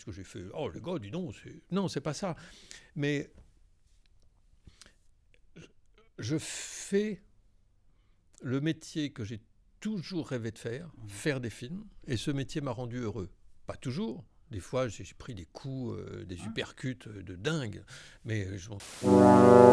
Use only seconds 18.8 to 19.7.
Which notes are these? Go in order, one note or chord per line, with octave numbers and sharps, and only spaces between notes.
G2 B2